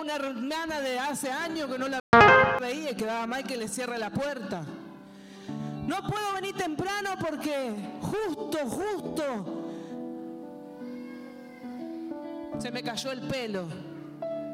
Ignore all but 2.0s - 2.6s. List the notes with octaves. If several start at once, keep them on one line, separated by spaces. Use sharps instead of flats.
A#3
G#4
C5